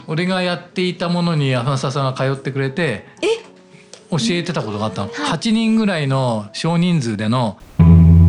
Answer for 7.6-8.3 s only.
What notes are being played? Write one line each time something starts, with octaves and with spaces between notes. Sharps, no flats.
F2 E3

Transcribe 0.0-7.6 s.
俺がやっていたものに浅田さんが通ってくれて 教えてたことがあったの、8人ぐらいの少人数での、